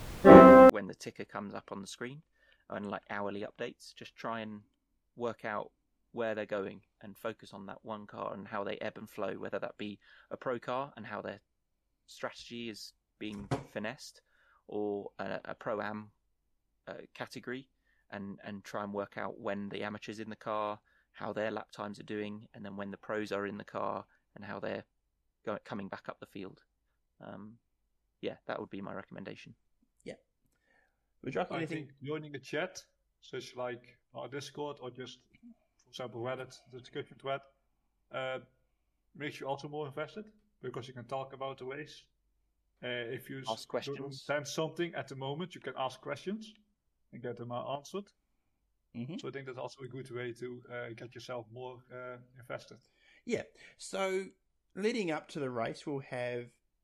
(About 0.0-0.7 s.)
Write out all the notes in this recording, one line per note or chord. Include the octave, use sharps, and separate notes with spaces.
F#2 E3 G3 C4